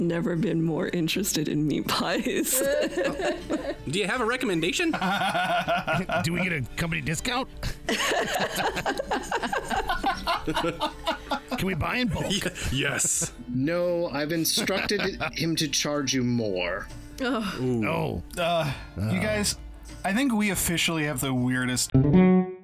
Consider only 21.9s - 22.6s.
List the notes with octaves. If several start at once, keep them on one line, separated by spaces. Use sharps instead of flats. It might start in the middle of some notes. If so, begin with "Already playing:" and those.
C3
D3
F#3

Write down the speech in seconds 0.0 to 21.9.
never been more interested in meat pies. Do you have a recommendation? Do we get a company discount? Can we buy in bulk? yes. No, I've instructed him to charge you more. Oh, no. Uh. you guys, I think we officially have the weirdest